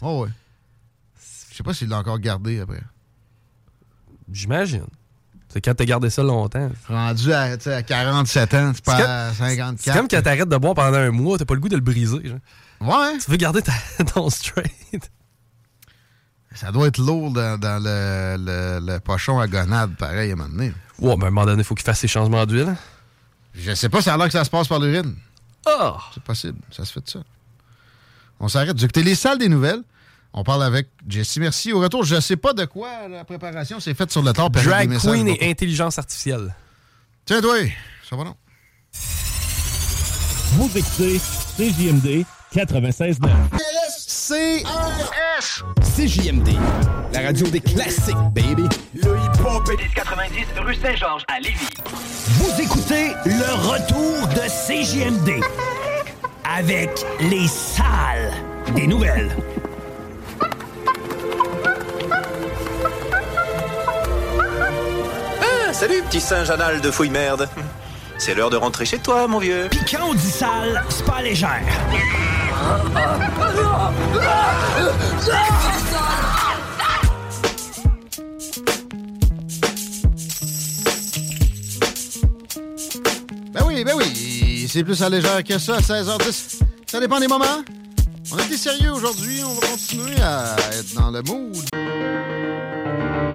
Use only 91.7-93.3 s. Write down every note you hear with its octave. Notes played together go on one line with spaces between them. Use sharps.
D#3
D#3
C4
D#3
D#3
D#3
C4
D#3
D3
D#2
D3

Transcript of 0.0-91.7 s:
Oh, ouais. Je sais pas s'il l'a encore gardé après. J'imagine. C'est quand t'as gardé ça longtemps. Rendu à, tu sais, à 47 ans, c'est C'est pas à 54. C'est comme quand t'arrêtes de boire pendant un mois, t'as pas le goût de le briser. genre. Ouais. Tu veux garder ta- ton straight? Ça doit être lourd dans, dans le, le- le pochon à gonade, pareil, à un moment donné. Ouais, mais à un moment donné, il faut qu'il fasse ses changements d'huile. Je sais pas, ça a l'air que ça se passe par l'urine. Ah! C'est possible, ça se fait de ça. On s'arrête d'écouter les salles des nouvelles. On parle avec Jessie Merci. Au retour, je sais pas de quoi la préparation s'est faite sur le période Drag des queen et intelligence artificielle. Tiens, toi, ça va non? Vous écoutez CJMD 96.9. C'est CJMD, la radio des classiques, baby. Le hip-hop et 90 rue Saint-Georges à Lévis. Vous écoutez le retour de CJMD avec les salles des nouvelles. Ah, salut, petit singe anal de fouille merde. C'est l'heure de rentrer chez toi, mon vieux. Puis quand on dit sale, c'est pas légère. Ben oui, ben oui. C'est plus à légère que ça, 16h10. Ça dépend des moments. On a été sérieux aujourd'hui. On va continuer à être dans le mood.